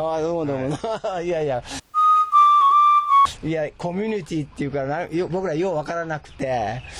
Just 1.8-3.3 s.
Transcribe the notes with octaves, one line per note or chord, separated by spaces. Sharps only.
D#6
D6
C#6
D6
C#6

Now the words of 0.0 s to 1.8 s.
ああ、どうもどうも。い、 やいや、